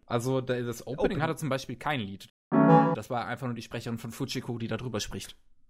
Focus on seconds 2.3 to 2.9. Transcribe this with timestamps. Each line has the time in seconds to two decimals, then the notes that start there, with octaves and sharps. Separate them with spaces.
2.52 D#3 F#3 A3 C#4
2.68 E3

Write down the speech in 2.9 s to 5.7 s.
Das war einfach nur die Sprecherin von Fujiko, die darüber spricht.